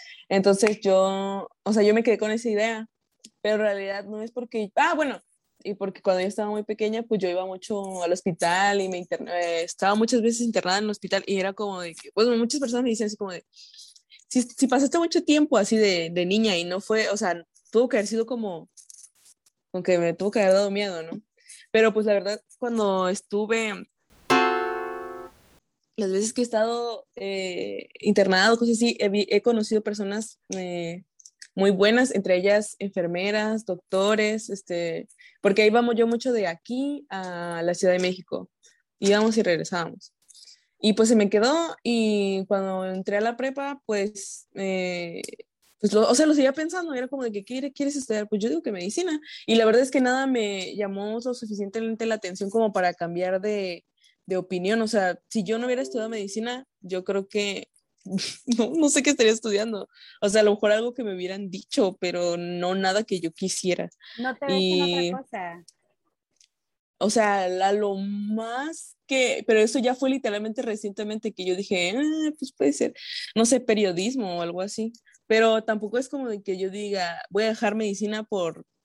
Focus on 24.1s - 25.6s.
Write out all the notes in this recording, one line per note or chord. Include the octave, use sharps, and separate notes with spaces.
C4 F4 F#4 A4